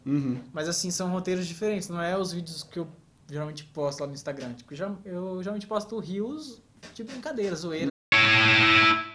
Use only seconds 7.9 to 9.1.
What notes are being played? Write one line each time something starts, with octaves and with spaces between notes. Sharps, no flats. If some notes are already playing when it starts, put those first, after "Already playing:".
E4 C#5